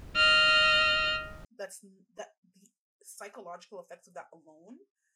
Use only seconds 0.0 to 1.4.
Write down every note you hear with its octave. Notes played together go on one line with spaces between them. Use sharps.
D#5 F6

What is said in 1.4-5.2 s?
That's that the psychological effects of that alone